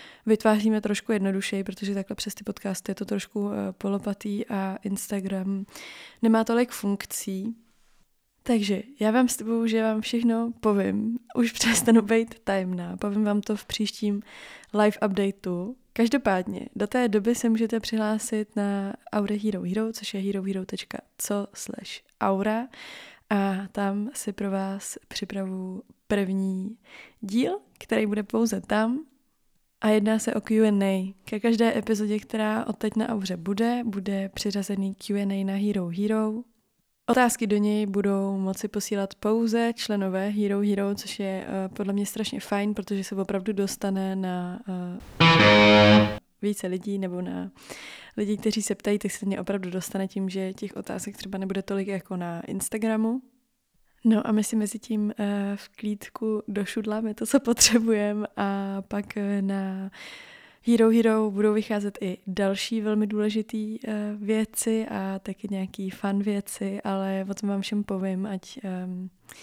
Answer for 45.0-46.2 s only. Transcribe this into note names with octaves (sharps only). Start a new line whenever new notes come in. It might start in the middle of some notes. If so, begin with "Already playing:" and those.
E3
G#2